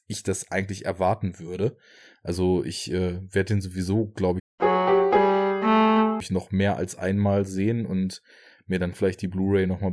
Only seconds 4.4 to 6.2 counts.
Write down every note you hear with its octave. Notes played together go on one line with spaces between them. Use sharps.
F#3 G#4
G4
G3 G#4
A3